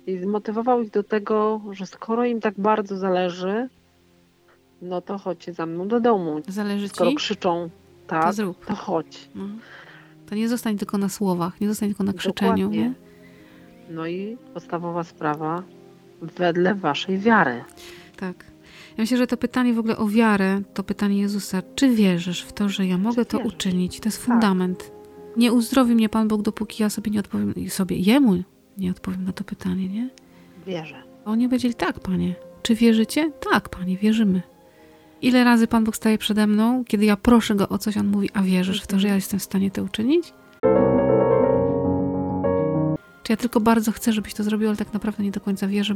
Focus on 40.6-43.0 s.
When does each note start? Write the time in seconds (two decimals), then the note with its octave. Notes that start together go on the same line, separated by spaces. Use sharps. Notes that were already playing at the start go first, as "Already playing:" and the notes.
40.63 C2 A4 C5
40.75 A#4 C#5
40.78 C3
40.94 C3 A#4 C#5
41.09 C2 A4 C5
41.20 A#4 C#5
41.24 C2
41.31 A4 C5
41.39 C3 A#4 C#5
41.54 F#2
41.68 C#3
41.84 F#2
41.99 F#2
42.14 F#2
42.29 F#2
42.44 F#2 A#4 C#5
42.59 D#3
42.74 D#3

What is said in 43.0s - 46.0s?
Czy ja tylko bardzo chcę, żebyś to zrobił, ale tak naprawdę nie do końca wierzę,